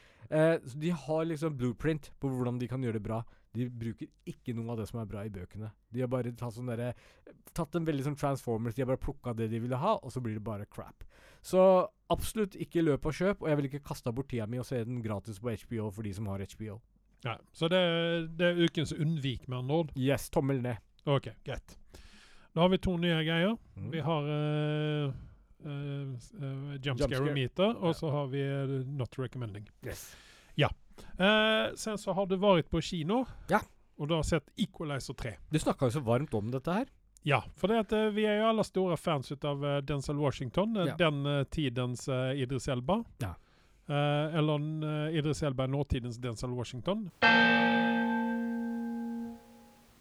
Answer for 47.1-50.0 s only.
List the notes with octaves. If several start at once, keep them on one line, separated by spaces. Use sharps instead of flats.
A#3 C5 G#5 A5 G6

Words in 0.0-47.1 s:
Uh, så de har liksom blueprint på hvordan de kan gjøre det bra. De bruker ikke noe av det som er bra i bøkene. De har bare tatt sånn der, Tatt en veldig sånn Transformers, de har bare plukka det de ville ha, og så blir det bare crap. Så absolutt ikke løp og kjøp, og jeg vil ikke kaste bort tida mi og se den gratis på HBO for de som har HBO. Nei. Så det, det er ukens unnvik, med andre ord. Yes, tommel ned. OK, greit. Da har vi to nye greier. Mm. Vi har uh, uh, Jump Jump Scare scare. Meter, Ja. og så har vi uh, Not Recommending. Yes. Eh, sen så har du vært på kino, Ja. og du har sett Equalizer 3. Du snakka jo så varmt om dette her. Ja, for det at eh, vi er jo alle store fans av uh, Denzel Washington. eh, Ja. Den eh, tidens uh, Idris Elba. Ja. Eh, eller uh, Idris Elba er nåtidens Denzel Washington.